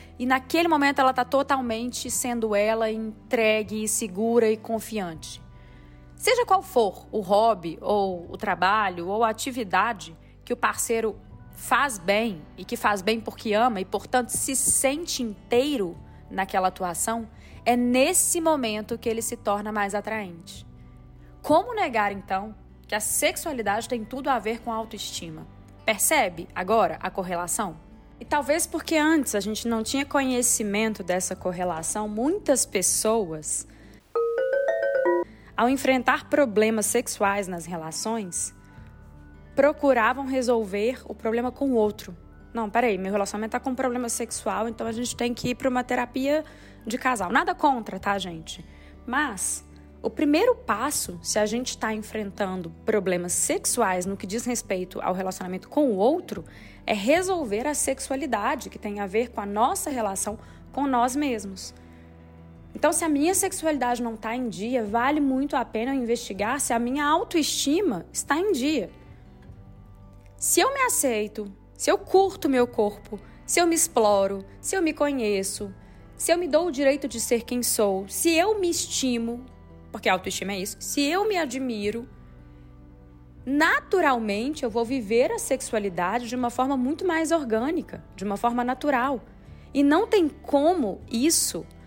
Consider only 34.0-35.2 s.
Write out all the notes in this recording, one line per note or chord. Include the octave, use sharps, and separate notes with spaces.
A#4
C5
C#5
E5
C#5
C5
F4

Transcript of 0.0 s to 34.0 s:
e naquele momento ela tá totalmente sendo ela entregue, segura e confiante. Seja qual for o hobby, ou o trabalho, ou a atividade que o parceiro faz bem e que faz bem porque ama e, portanto, se sente inteiro naquela atuação, é nesse momento que ele se torna mais atraente. Como negar, então, que a sexualidade tem tudo a ver com a autoestima? Percebe agora a correlação? E talvez porque antes a gente não tinha conhecimento dessa correlação, muitas pessoas